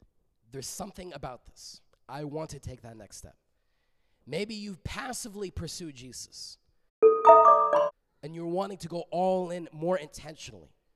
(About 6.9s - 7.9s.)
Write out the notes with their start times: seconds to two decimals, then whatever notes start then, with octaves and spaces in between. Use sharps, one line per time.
7.03 A4
7.25 E5 A#5 D#6
7.45 D5 D6
7.73 D5 B5 C6